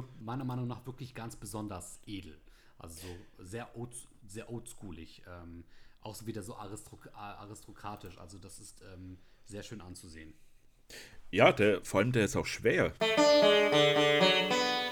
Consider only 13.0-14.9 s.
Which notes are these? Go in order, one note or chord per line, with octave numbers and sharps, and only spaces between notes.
A3
D4
G#3
D3
D3
F#3
B3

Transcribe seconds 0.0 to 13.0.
meiner Meinung nach wirklich ganz besonders edel. Also so sehr, old, sehr oldschoolig. Ähm, auch so wieder so aristok aristokratisch. Also das ist ähm, sehr schön anzusehen. Ja, der, vor allem der ist auch schwer.